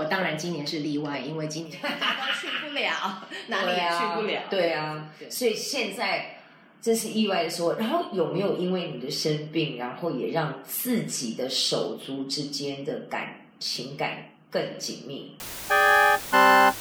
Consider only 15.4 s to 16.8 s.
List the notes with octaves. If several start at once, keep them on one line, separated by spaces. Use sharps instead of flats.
G#4 D5 G5 G#5
G3 C4 A5 C6 F#6